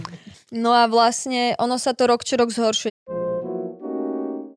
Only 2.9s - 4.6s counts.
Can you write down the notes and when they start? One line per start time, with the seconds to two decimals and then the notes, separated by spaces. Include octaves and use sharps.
3.09 A#1 B2 F3 G#3 C5
3.42 F3 F#3 A#3 B3 E4 F#4
3.82 A3 A#3 C#4 D#4 F#4 G4